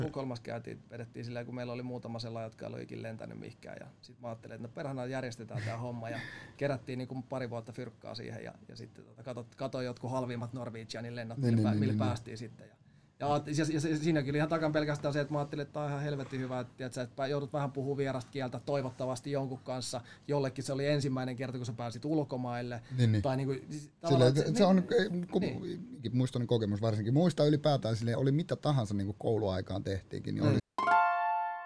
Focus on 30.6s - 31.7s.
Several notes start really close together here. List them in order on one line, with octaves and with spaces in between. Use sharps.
C6 C#6 F5 A5